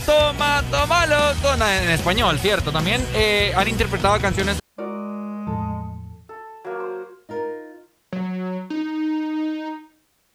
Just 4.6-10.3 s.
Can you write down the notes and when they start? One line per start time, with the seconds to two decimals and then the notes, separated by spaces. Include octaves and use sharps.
4.78 G#3 F#4 A#4 D5
5.47 E2 A2 F3 A4
6.29 A4
6.65 F#3 A#3
6.80 C5
7.29 D#4 F4 A#4
8.12 F#3
8.70 D#4